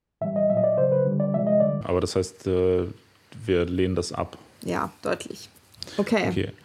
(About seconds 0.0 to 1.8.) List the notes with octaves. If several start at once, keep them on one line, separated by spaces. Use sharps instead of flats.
A2 E3 G3 E5
D#5
A#2 F#3 E5
D#5
D5
C#3 F#3 C5
B4
D3 G3
D5
C3 F3 G#3 E5
D#5
D3 G3 D5